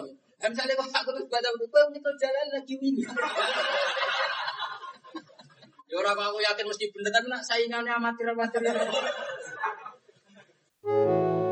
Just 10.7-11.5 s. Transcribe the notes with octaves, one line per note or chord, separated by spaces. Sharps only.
A2 G#4
E3 F#4
A2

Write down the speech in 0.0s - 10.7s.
Nabi. Misalnya kalau aku terus baca bang itu jalan lagi ini. Ya orang aku yakin mesti bener, tapi nak saingannya amatir-amatir.